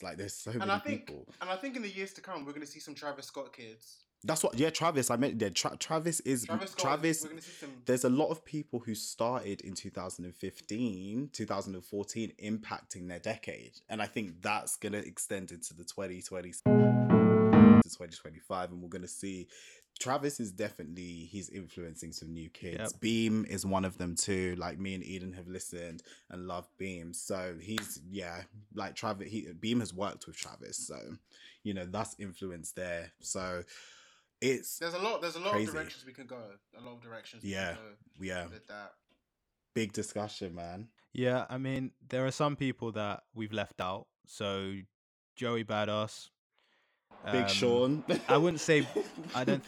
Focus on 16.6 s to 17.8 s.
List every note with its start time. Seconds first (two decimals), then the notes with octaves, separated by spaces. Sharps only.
16.66 B2 G#3
17.10 A2 F#3 A3
17.53 D#2 G#2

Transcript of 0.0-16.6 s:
Like there's so and many I think people. and I think in the years to come we're gonna see some Travis Scott kids That's what. Yeah, Travis. I meant. Yeah, Tra- Travis is Travis Travis. Scott, we're gonna see some. there's a lot of people who started in 2015 2014 impacting their decade and i think that's going to extend into the 2020s